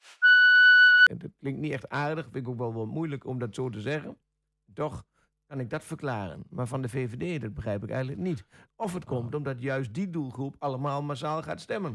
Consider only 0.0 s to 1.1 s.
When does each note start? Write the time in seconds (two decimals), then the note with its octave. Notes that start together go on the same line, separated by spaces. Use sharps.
0.23 F#6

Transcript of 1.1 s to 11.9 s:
En dat klinkt niet echt aardig, vind ik ook wel, wel moeilijk om dat zo te zeggen. Toch kan ik dat verklaren. Maar van de VVD, dat begrijp ik eigenlijk niet. Of het komt omdat juist die doelgroep allemaal massaal gaat stemmen.